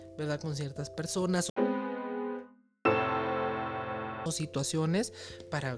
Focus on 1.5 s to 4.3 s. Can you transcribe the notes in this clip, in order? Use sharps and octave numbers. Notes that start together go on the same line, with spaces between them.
G#3 B3 C4
F1 A2 A4 C5 E6 E7